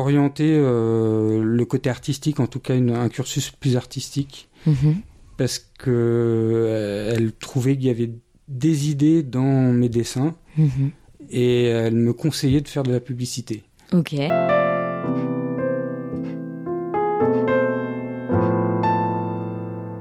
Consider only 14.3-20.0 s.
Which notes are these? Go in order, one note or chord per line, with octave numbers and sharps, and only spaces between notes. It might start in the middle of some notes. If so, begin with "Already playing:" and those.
Already playing: C3 F3 A3 C4 E5 F5
D5
C3 E3 B3
C5
E3 A3 C4
F4
G#4
B2 A3 C4 A4
C5
A2 F3 B3
A5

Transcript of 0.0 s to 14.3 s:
orienté euh, le côté artistique, en tout cas une- un cursus plus artistique Mhm. parce que elle trouvait qu'il y avait des idées dans mes dessins Mhm. et elle me conseillait de faire de la publicité. Ok.